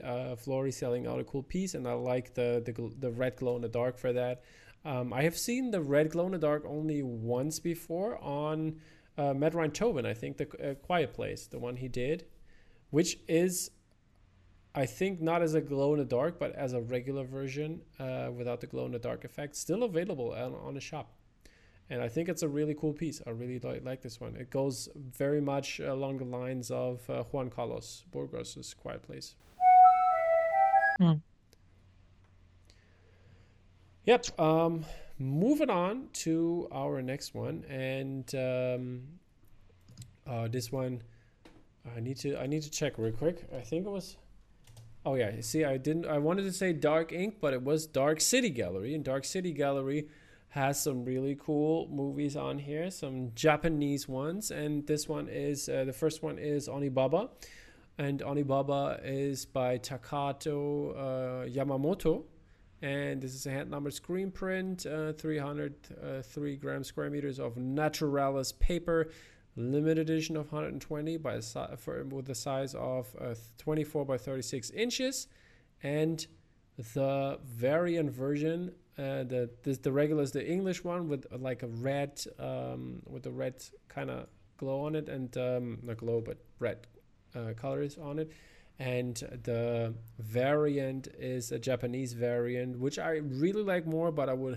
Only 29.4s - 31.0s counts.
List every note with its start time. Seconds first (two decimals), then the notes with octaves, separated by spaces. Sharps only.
29.59 F#5
29.83 E6
30.09 E5
30.52 G5
30.75 G#6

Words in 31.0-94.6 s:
Mm. Yep. Um, moving on to our next one, and um, uh, this one, I need to I need to check real quick. I think it was. Oh yeah, see, I didn't. I wanted to say Dark Ink, but it was Dark City Gallery, and Dark City Gallery has some really cool movies on here, some Japanese ones, and this one is uh, the first one is Onibaba, and Onibaba is by Takato uh, Yamamoto, and this is a hand numbered screen print, uh, 303 uh, gram square meters of Naturalis paper limited edition of 120 by for, with the size of uh, 24 by 36 inches and the variant version uh, the this, the regular is the english one with uh, like a red um, with a red kind of glow on it and um, not glow but red uh, colors on it and the variant is a japanese variant which i really like more but i would